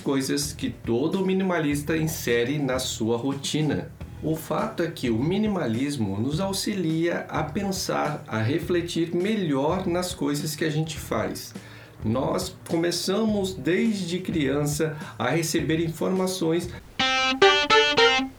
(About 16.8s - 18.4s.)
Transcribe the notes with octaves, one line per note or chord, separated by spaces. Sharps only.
C4
D4 G4
D4 A4
C4 A#4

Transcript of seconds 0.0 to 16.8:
coisas que todo minimalista insere na sua rotina. O fato é que o minimalismo nos auxilia a pensar, a refletir melhor nas coisas que a gente faz nós começamos desde criança a receber informações